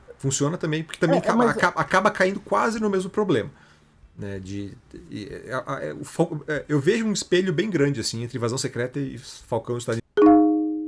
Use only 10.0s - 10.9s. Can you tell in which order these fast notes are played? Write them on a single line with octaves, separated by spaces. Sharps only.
G#4 D#4 F5